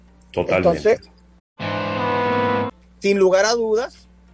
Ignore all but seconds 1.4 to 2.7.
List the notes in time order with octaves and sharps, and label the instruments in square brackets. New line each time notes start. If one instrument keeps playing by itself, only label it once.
[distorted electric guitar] G#2 E3 [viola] D4 C5
[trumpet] B3
[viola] A#3 C4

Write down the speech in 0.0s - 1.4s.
Totalmente. Entonces,